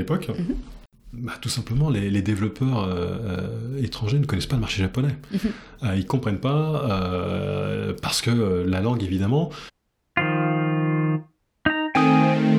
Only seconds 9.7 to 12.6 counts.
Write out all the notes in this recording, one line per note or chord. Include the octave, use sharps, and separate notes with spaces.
D#3 F3 F4
D#4 A#5
D#3 A3 C4 G5 G#5 D#6